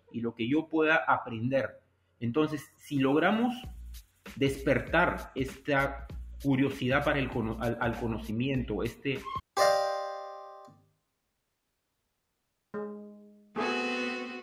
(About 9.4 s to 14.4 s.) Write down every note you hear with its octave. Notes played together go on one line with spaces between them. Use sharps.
G4 C5 D5 D#5 F5
G#3
A3 B3 C4 F#4 G#4 A4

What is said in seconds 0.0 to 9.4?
y lo que yo pueda aprender. Entonces, si logramos despertar esta curiosidad para el al, conocimiento, este,